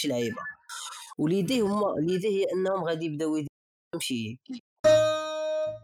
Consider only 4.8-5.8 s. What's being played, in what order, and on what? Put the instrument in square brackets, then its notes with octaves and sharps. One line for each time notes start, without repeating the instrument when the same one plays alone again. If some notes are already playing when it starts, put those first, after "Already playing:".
[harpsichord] D#4